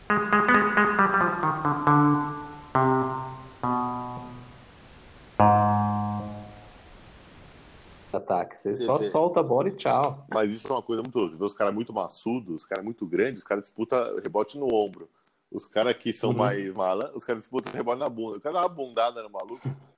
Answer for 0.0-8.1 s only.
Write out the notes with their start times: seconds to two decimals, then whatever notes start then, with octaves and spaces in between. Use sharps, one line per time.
0.10 G#3
0.33 G#3
0.48 B3
0.54 G#3
0.77 G#3
0.99 G3
1.14 G3
1.21 F3
1.43 D#3
1.65 D3
1.87 D3
2.75 C3
3.63 B2
5.40 G#2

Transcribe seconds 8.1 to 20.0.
ataque. Você, só vê. solta a bola e tchau. Mas isso é uma coisa muito louca. Você vê os caras muito maçudos, os caras muito grandes, os caras disputam rebote no ombro. Os caras que são uhum. mais mala, os caras disputam rebote na bunda. O cara dá uma bundada no maluco.